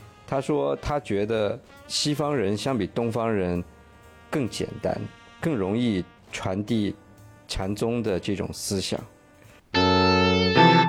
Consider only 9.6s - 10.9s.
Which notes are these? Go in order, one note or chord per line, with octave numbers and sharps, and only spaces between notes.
F#2 A4
C3 E3 F3 A5